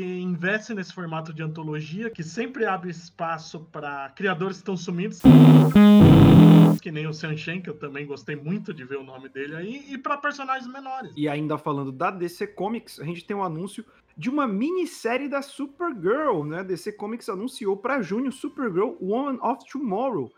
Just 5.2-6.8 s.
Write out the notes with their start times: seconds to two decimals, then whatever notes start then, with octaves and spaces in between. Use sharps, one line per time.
5.25 D#3 F#3 B3 C4
5.75 G#3
6.01 G1 G#2 C#3 E3
6.36 E3 G#3 D4